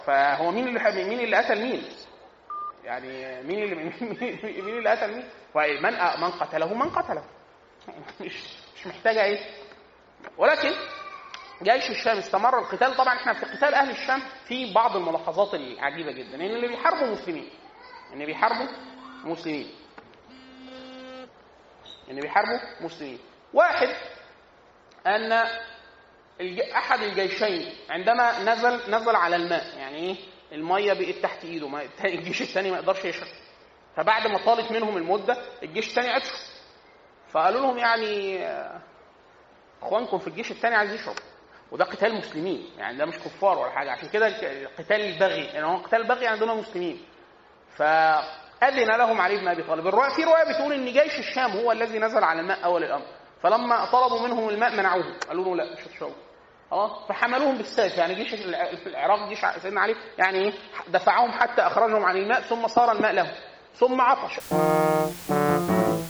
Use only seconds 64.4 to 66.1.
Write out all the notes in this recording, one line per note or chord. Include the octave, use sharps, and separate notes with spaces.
D#3 F3
D3 F#3
F3
A2 F#3
F3
E3